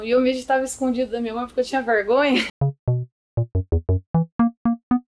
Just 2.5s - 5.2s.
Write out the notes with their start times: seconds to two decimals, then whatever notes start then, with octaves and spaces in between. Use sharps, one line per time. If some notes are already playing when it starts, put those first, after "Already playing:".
2.61 C#3
2.88 B2
3.37 A#2
3.55 F#2
3.72 E2
3.89 F#2
4.14 E3
4.39 A#3
4.65 A#3
4.91 B3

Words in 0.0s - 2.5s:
E eu meditava escondido da minha mãe porque eu tinha vergonha.